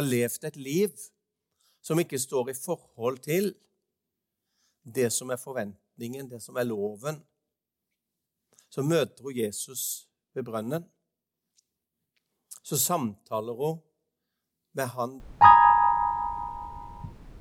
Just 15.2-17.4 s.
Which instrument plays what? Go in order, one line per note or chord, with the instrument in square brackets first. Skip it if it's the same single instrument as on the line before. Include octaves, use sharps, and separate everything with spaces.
[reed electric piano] G#5 A#5 B5 D#6 G#6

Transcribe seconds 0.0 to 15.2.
har levd et liv som ikke står i forhold til det som er forventningen, det som er loven. Så møter hun Jesus ved brønnen. Så samtaler hun med han